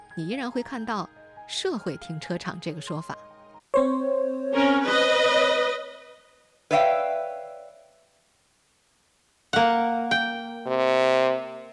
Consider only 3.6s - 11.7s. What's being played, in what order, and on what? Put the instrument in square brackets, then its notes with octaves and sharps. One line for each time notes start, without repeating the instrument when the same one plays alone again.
[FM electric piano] C4 C5 C#5
[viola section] C#4 A#4
B4 D#5
[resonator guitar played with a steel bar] B4 C#5 D5 E5 F5 G5
[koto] A#3 F#5
G5
[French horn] C3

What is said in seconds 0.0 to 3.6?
你依然会看到“社会停车场”这个说法；